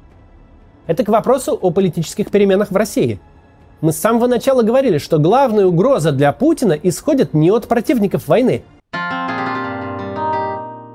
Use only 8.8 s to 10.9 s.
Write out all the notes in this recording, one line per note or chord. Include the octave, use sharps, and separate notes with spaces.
F3 F4
C4
A#2 F4 G#4
G4
D4 F4
G4
G2
G2
G3
D#4
G4